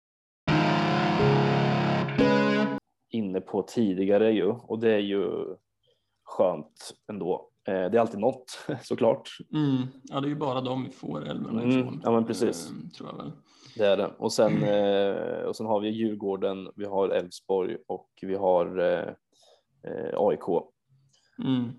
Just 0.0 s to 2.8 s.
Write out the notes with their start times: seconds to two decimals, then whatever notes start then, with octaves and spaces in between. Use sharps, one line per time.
0.48 G#2 D#3 F3 D#4
1.19 C#3 G#4
2.19 G#3 C#4 B4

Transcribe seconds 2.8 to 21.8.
inne på tidigare ju och det är ju skönt ändå. Eh, det är alltid något såklart. Mm. ja, det är ju bara de vi får älvorna Mm, ifrån. ja, men precis. ehm, tror jag väl. Det är det. Och sen, eh, och sen har vi Djurgården, vi har Elfsborg och vi har eh, eh, AIK. Mm.